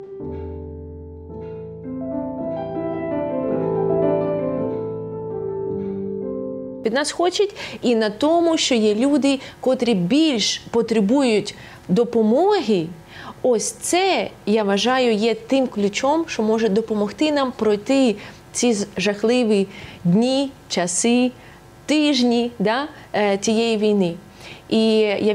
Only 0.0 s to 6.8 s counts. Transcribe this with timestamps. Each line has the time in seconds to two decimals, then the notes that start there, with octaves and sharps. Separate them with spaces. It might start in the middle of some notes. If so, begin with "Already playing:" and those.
Already playing: G4
0.20 E2 D3
1.29 A2 E3 A4
1.84 C4 C5
2.01 E5
2.11 D4 D5
2.38 A2 E3 E4 E5
2.57 G4 G5
2.75 E4 E5
2.93 E4 E5
3.11 D4 D5
3.30 C4 C5
3.43 A4
3.48 A2 E3 G4
3.61 A4
3.75 G4 G5
3.89 E4 E5
4.02 D4 D5
4.21 D4 D5
4.39 C4 C5
4.57 A2 E3 A4
5.12 A4
5.30 G4
5.48 A4
5.66 G2 D3
5.84 G4
6.04 A4
6.21 C4 C5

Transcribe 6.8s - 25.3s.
від нас хоче, і на тому, що є люди, котрі більш потребують допомоги. Ось це я вважаю є тим ключом, що може допомогти нам пройти ці жахливі дні, часи, тижні да, е, цієї війни. І я